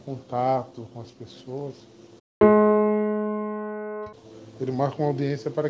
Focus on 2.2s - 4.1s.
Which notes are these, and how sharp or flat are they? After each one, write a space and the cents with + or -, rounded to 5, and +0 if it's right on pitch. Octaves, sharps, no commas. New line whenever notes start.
G#3 +30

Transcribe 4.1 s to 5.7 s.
Ele marca uma audiência para